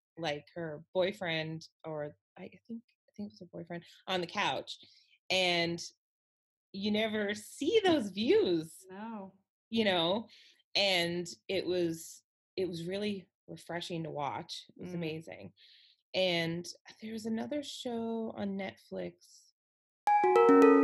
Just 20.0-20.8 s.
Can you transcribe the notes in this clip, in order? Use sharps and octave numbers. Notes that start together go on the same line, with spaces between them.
G#5
F#4
A#4
C#4
A4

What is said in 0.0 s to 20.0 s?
like her boyfriend or I think I think it was her boyfriend on the couch. And you never see those views No. you know and it was it was really refreshing to watch it was Mm. amazing and there was another show on netflix